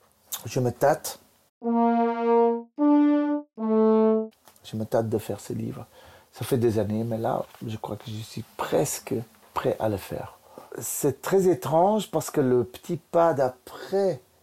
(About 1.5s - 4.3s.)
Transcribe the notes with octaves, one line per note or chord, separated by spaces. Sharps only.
A#3
D4
A3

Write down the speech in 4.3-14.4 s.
Je me tâte de faire ce livre. Ça fait des années, mais là, je crois que je suis presque prêt à le faire. C'est très étrange parce que le petit pas d'après